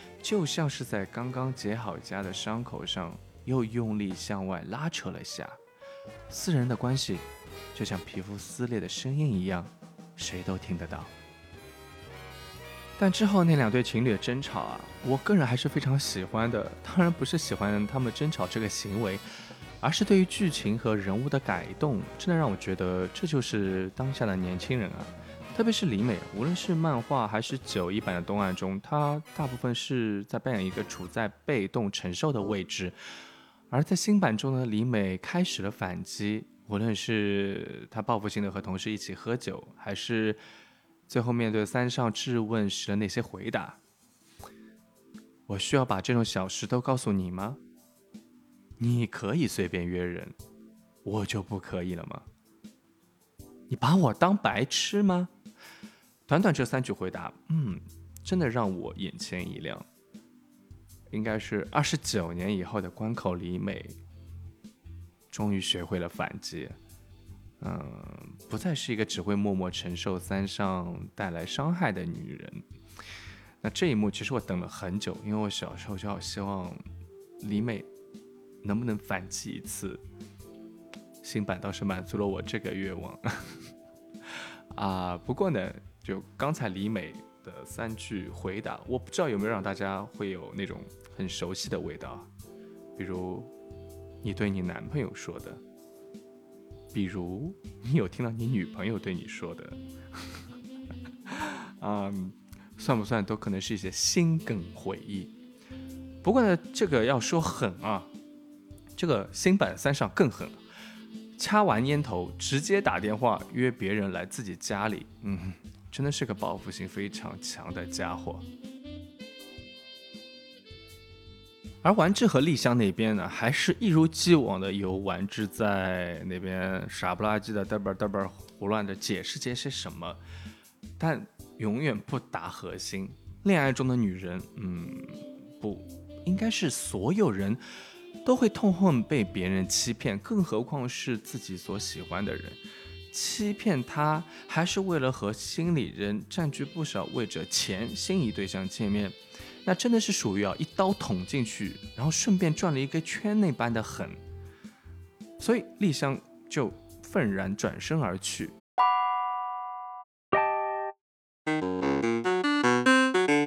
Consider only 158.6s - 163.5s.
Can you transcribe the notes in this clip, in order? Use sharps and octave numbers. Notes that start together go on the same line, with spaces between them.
F#5 G#5 B5 D6
G4 D#5 G5 A5
D#3
F#2
C#2
A#2
F#3
D4
B2
C4
F#3
D3